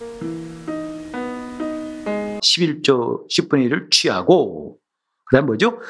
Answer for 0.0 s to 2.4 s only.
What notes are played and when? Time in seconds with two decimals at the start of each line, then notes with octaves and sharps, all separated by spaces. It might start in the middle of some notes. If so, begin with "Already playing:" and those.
Already playing: A#3
0.21 E3
0.68 D#4
1.14 B3
1.60 D#4
2.06 G#3